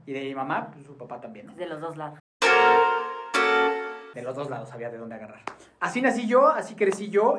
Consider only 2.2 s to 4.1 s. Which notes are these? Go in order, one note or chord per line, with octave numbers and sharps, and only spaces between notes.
A#3 C#4 F#4 A4 A#4 C5
A#3 C#4 F#4 A4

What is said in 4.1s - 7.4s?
De los dos lados había de dónde agarrar. Así nací yo, así crecí yo.